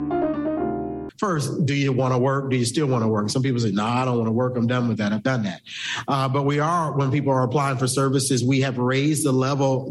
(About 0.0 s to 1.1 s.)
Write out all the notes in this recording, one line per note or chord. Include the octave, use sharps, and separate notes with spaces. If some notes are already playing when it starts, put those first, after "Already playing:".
Already playing: D#2 D3
F4
D#4
D4
D#4
D2 C3 D#3 F4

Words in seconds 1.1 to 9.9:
First, do you want to work? Do you still want to work? Some people say, no, I don't want to work. I'm done with that. I've done that. Uh, but we are, when people are applying for services, we have raised the level,